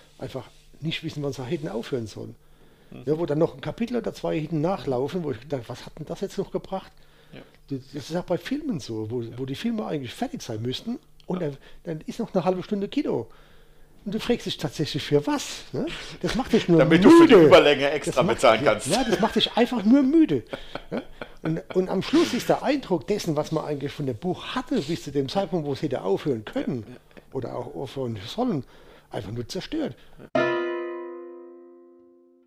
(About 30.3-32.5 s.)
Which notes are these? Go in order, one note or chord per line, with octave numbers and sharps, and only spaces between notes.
C4 F4 B4 D#5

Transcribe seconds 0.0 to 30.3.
einfach nicht wissen, wann sie hätten aufhören sollen. Mhm. Ja, wo dann noch ein Kapitel oder zwei hinten nachlaufen, wo ich dachte, was hat denn das jetzt noch gebracht? Ja. Das ist auch bei Filmen so, wo, wo die Filme eigentlich fertig sein müssten und dann, dann ist noch eine halbe Stunde Kino. Und du fragst dich tatsächlich für was? Ne? Das macht dich nur Damit müde. du für die Überlänge extra bezahlen kannst. Ja, das macht dich einfach nur müde. Und, und am Schluss ist der Eindruck dessen, was man eigentlich von dem Buch hatte, bis zu dem Zeitpunkt, wo es hätte aufhören können oder auch aufhören sollen, einfach nur zerstört.